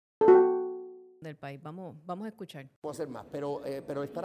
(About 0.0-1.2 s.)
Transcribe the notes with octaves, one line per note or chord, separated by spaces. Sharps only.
A4
F#4
G5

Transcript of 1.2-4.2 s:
del país. Vamos, vamos a escuchar. Puedo hacer más, pero, eh, pero estar